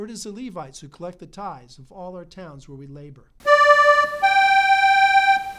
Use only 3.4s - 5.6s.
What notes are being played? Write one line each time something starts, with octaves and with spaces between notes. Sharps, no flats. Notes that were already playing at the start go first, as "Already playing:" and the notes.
D5
G5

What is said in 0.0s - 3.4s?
it is the Levites who collect the tithes of all our towns where we labor.